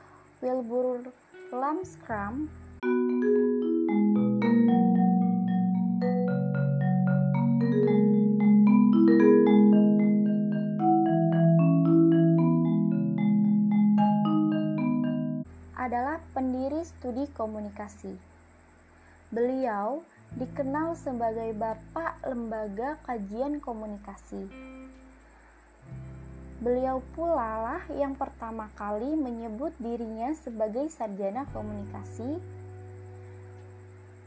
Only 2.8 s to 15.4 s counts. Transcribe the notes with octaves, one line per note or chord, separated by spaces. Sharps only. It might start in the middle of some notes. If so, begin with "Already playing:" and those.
B3 F#4
B3
G#4
B3
E4
G#3
B2
A#3 A#4
F#3
F#3
A#2
F#3
A#3
F#3 B4
C#3
C#3
F#3
C#3
A#3
B3 A#4
G#4
G#3 A#4
G#3
G#3
B3
E4
A#4
B3 G#4
G#3
D#3
G#3
D#3
D#3
E4 F#5
E3
E3
C#4
E4
E3
B3
G#3
C#3
G#3
G#3
G#3
D#3 G#5
D#4
D#3
B3
D#3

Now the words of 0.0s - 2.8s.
Wilbur Lam Scrum